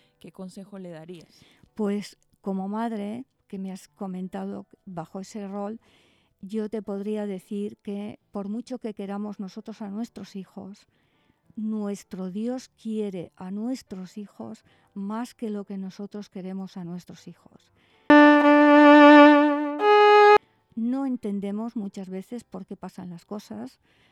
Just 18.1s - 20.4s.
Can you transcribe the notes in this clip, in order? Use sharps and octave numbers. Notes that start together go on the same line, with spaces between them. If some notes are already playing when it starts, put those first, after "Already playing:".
Already playing: D4
D4
G#4